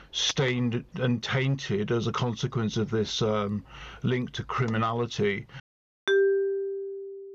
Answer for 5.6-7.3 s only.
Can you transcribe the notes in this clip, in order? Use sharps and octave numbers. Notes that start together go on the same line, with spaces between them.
G4